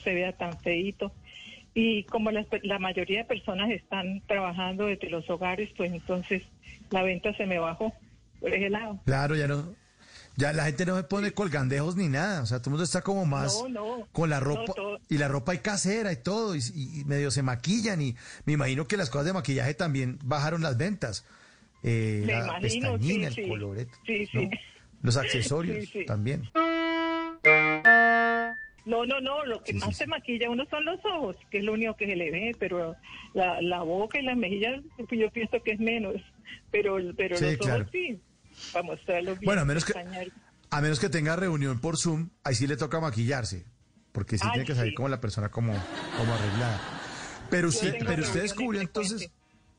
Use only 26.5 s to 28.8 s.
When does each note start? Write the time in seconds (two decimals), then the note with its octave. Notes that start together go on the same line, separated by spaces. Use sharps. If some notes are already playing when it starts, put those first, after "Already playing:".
26.56 E4
27.45 D#3 C7 D7
27.85 A#3 A6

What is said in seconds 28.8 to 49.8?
No, no, no, lo que más se maquilla uno son los ojos, que es lo único que se le ve, pero la, la boca y las mejillas yo pienso que es menos, pero, pero los claro. ojos sí, para mostrarlos bien. Bueno, a menos que-. A menos que tenga reunión por Zoom, ahí sí le toca maquillarse, porque sí Ay, tiene que salir sí. como la persona como, como arreglada. Pero usted, pero usted descubrió entonces,